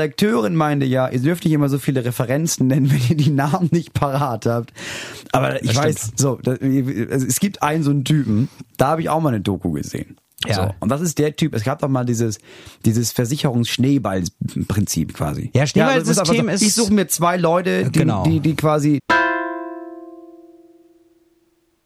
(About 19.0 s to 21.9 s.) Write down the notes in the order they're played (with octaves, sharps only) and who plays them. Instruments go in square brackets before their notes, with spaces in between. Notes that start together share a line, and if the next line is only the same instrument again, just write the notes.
[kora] E4 F4 C5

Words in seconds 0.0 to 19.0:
Redakteurin meinte ja, ihr dürft nicht immer so viele Referenzen nennen, wenn ihr die Namen nicht parat habt. Aber ich Das weiß, so, da, also es gibt einen so einen Typen, da habe ich auch mal eine Doku gesehen. Ja. So, und das ist der Typ, es gab doch mal dieses, dieses Versicherungsschneeball-Prinzip quasi. Ja, also ist Schneeballsystem einfach so, ist- Ich suche mir zwei Leute, die, Genau. die, die quasi